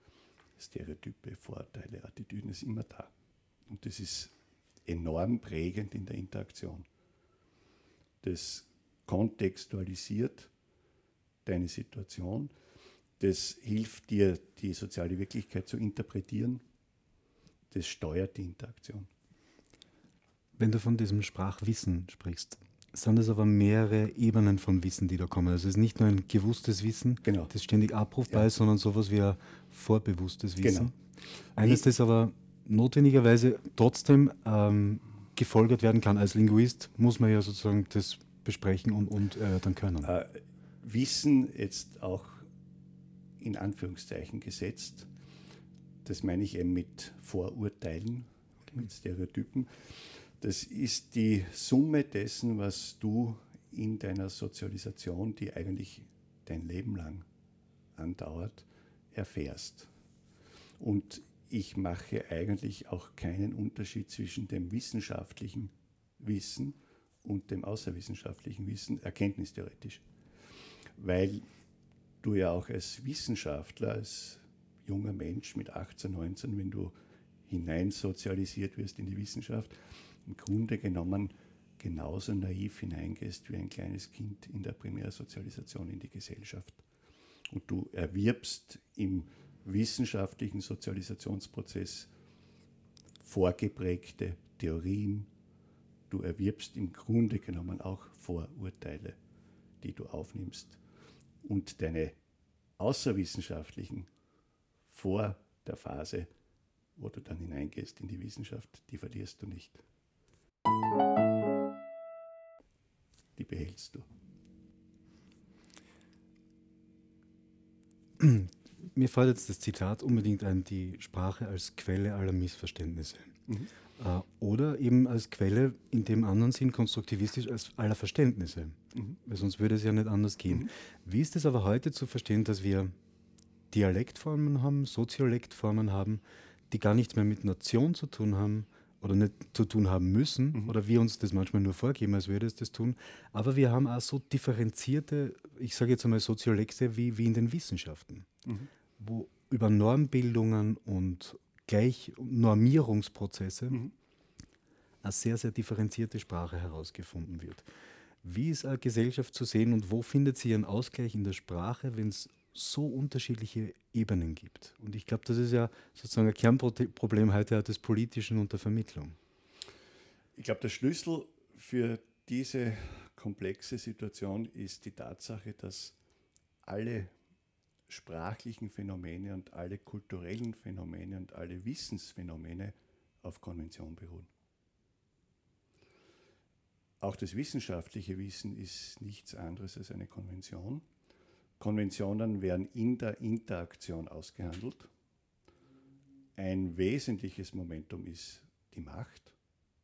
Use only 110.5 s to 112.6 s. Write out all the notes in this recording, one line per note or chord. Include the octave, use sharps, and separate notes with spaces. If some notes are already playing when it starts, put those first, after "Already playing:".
A2 B5
A5
G#3 C#4
F#5
A2 E5
G#3 C#4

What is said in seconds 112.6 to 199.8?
Die behältst du. Mir fällt jetzt das Zitat unbedingt ein, die Sprache als Quelle aller Missverständnisse. Mhm. Äh, oder eben als Quelle in dem anderen Sinn konstruktivistisch als aller Verständnisse. Mhm. Weil sonst würde es ja nicht anders gehen. Mhm. Wie ist es aber heute zu verstehen, dass wir Dialektformen haben, Soziolektformen haben, die gar nichts mehr mit Nation zu tun haben oder nicht zu tun haben müssen, mhm. oder wir uns das manchmal nur vorgeben, als würde es das tun. Aber wir haben auch so differenzierte, ich sage jetzt einmal Soziolekte wie, wie in den Wissenschaften, mhm. wo über Normbildungen und gleich Normierungsprozesse mhm. eine sehr, sehr differenzierte Sprache herausgefunden wird. Wie ist eine Gesellschaft zu sehen und wo findet sie ihren Ausgleich in der Sprache, wenn es so unterschiedliche Ebenen gibt? Und ich glaube, das ist ja sozusagen ein Kernproblem heute des Politischen und der Vermittlung. Ich glaube, der Schlüssel für diese komplexe Situation ist die Tatsache, dass alle sprachlichen Phänomene und alle kulturellen Phänomene und alle Wissensphänomene auf Konvention beruhen. Auch das wissenschaftliche Wissen ist nichts anderes als eine Konvention. Konventionen werden in der Interaktion ausgehandelt. Ein wesentliches Momentum ist die Macht.